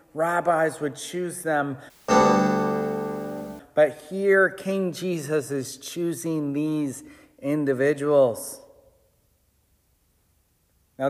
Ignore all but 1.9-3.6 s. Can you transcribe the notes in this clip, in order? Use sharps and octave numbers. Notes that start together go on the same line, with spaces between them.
D2 D3 G3 B3